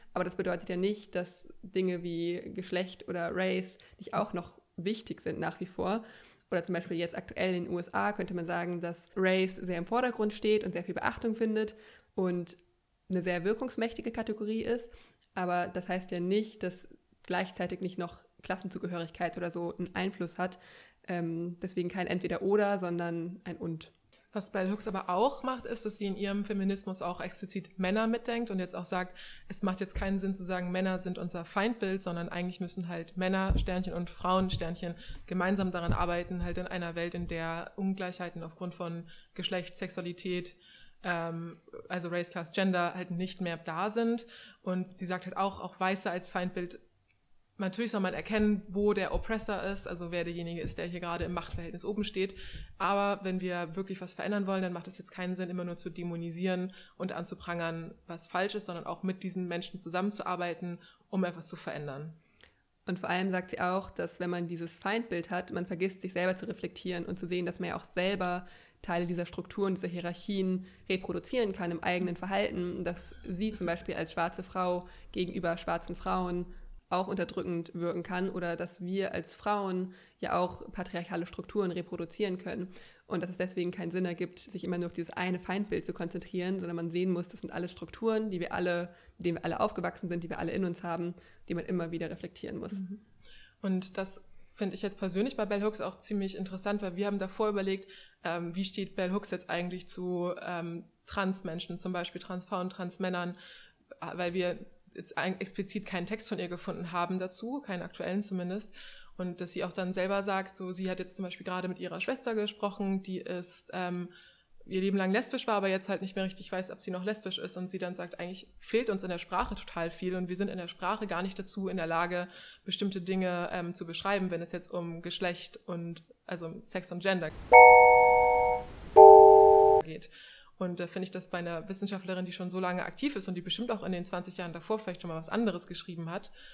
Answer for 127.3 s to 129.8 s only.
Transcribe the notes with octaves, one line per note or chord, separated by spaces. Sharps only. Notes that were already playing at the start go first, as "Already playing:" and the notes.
B4 D#5 F#5 A5 A#5 C#7
G4 A4 D#5 G5 A5